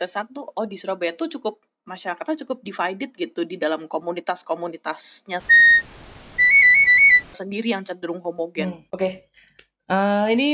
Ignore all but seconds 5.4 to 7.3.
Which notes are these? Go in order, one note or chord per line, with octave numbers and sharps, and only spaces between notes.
A#6
B6
C#7
B6
C#7
B6
C#7
B6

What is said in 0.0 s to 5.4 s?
kesan tuh oh di Surabaya tuh cukup masyarakatnya cukup divided gitu di dalam komunitas-komunitasnya